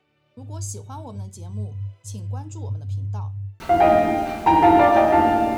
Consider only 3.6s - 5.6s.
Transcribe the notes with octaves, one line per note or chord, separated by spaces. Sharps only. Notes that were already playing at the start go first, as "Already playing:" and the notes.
F5
D#5 G5
G5 A#5
F5 A5
D5 F5
D#5 G5
F5 A5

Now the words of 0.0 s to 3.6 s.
如果喜欢我们的节目，请关注我们的频道，